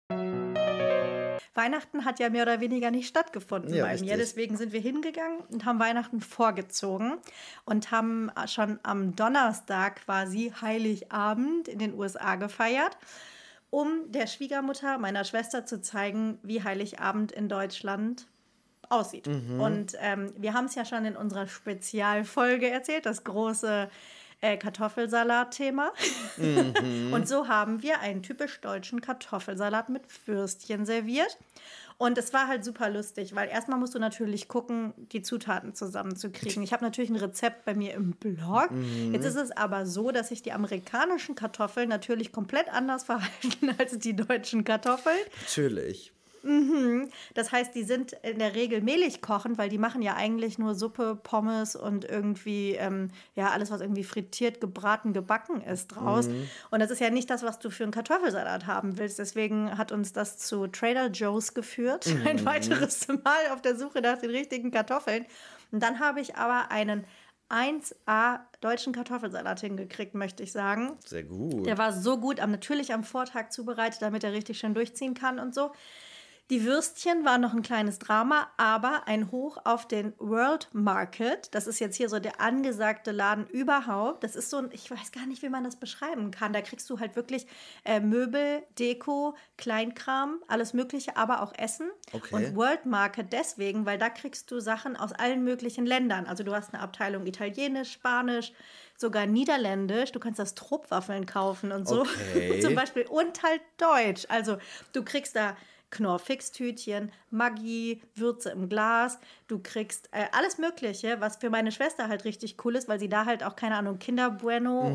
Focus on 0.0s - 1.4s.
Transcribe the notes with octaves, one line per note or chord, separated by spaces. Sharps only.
F#3 E5
B2
F#3 D#5
D5
B2 C#5
C5
B2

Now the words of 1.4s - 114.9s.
Weihnachten hat ja mehr oder weniger nicht stattgefunden Ja, bei richtig. mir. Deswegen sind wir hingegangen und haben Weihnachten vorgezogen und haben schon am Donnerstag quasi Heiligabend in den USA gefeiert, um der Schwiegermutter meiner Schwester zu zeigen, wie Heiligabend in Deutschland aussieht. Und ähm, wir haben es ja schon in unserer Spezialfolge erzählt, das große äh, Kartoffelsalat-Thema. Und so haben wir einen typisch deutschen Kartoffelsalat mit Würstchen serviert. Und es war halt super lustig, weil erstmal musst du natürlich gucken, die Zutaten zusammenzukriegen. Ich habe natürlich ein Rezept bei mir im Blog. Jetzt ist es aber so, dass sich die amerikanischen Kartoffeln natürlich komplett anders verhalten als die deutschen Kartoffeln. Natürlich. Das heißt, die sind in der Regel mehlig kochen, weil die machen ja eigentlich nur Suppe, Pommes und irgendwie, ähm, ja, alles, was irgendwie frittiert, gebraten, gebacken ist draus. Und das ist ja nicht das, was du für einen Kartoffelsalat haben willst. Deswegen hat uns das zu Trader Joe's geführt. Ein weiteres Mal auf der Suche nach den richtigen Kartoffeln. Und dann habe ich aber einen 1A deutschen Kartoffelsalat hingekriegt, möchte ich sagen. Sehr gut. Der war so gut, am, natürlich am Vortag zubereitet, damit er richtig schön durchziehen kann und so. Die Würstchen waren noch ein kleines Drama, aber ein Hoch auf den World Market. Das ist jetzt hier so der angesagte Laden überhaupt. Das ist so ein, ich weiß gar nicht, wie man das beschreiben kann. Da kriegst du halt wirklich äh, Möbel, Deko, Kleinkram, alles Mögliche, aber auch Essen. Okay. Und World Market deswegen, weil da kriegst du Sachen aus allen möglichen Ländern. Also du hast eine Abteilung Italienisch, Spanisch, sogar Niederländisch. Du kannst das Truppwaffeln kaufen und so. Okay. Zum Beispiel. Und halt Deutsch. Also du kriegst da Knorr-Fix-Tütchen, Maggi, Würze im Glas. Du kriegst äh, alles Mögliche, was für meine Schwester halt richtig cool ist, weil sie da halt auch, keine Ahnung, Kinder Bueno Mhm.